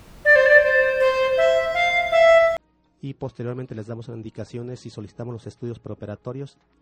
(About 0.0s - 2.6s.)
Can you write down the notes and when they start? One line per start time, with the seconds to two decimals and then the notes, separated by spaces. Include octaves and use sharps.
0.25 D5
0.36 C5
0.46 D5
0.63 C5
1.00 C5
1.38 E5
1.74 F5
2.12 E5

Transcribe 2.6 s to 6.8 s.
y posteriormente les damos indicaciones y solicitamos los estudios preoperatorios